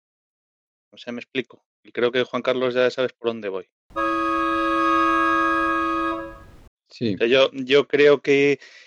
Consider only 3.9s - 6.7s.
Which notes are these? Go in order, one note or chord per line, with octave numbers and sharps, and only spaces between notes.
E4 C#5 D#6